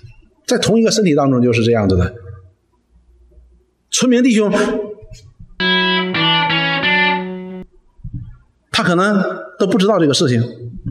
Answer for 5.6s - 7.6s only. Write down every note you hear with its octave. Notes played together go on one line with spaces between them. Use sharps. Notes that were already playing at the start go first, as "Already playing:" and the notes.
Already playing: F#3 E4
E3 D4
E3 C#4
F#3 D4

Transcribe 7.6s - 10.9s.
他可能都不知道这个事情，